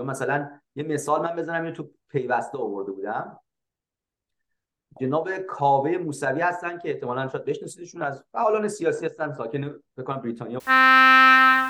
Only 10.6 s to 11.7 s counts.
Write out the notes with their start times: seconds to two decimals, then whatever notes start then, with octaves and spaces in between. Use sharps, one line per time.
10.69 C4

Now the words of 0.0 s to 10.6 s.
یا مثلا یه مثال من بزنم اینو تو پیوسته آورده بودم. جناب کاوه موسوی هستن که احتمالاً شاید بشناسیدشون از فعالان سیاسی هستن ساکن بکنم بریتانیا